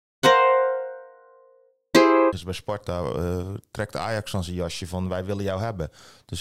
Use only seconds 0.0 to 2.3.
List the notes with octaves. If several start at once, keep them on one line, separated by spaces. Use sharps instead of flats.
A#4 C5 F5 F#5
E4 G4 G#4 C5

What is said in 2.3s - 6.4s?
is bij Sparta, uh, trekt Ajax aan zijn jasje van wij willen jou hebben. Dus